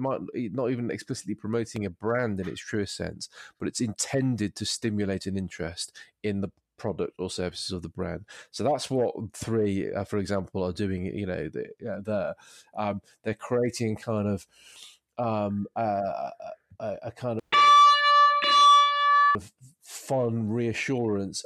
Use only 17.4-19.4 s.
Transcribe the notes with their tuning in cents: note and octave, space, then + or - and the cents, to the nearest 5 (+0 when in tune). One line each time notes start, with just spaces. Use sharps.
D5 -20
D5 -30